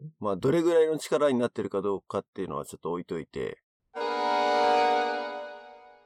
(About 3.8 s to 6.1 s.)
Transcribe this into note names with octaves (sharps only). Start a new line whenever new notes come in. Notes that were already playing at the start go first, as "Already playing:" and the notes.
A#3 B3 D4 G#4 A#4 F#5